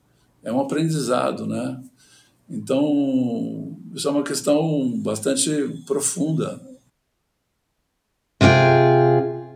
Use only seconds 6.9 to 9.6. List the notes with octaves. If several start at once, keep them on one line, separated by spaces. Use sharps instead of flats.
C3 F4 G#4 C#5 G5